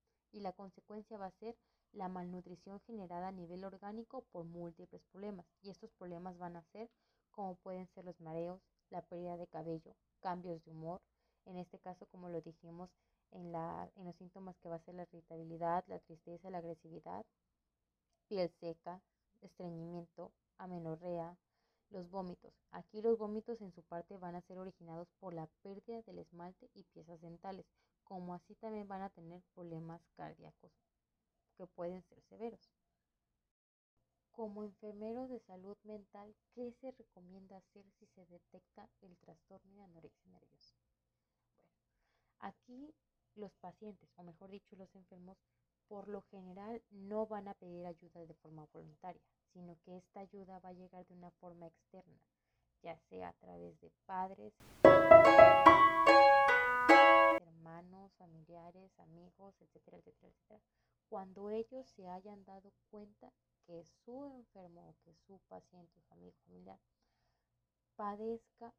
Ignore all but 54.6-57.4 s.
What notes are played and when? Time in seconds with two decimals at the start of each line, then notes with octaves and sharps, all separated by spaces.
54.85 E4 C#5
55.11 E5
55.25 C#5 G#5
55.38 E5
55.66 E4 C#6
56.07 C#5 G#5
56.48 B3
56.89 E4 C#5 G#5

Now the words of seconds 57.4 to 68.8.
hermanos, familiares, amigos, etcétera, etcétera, etcétera, cuando ellos se hayan dado cuenta que su enfermo o que su paciente, su amigo, familiar, padezca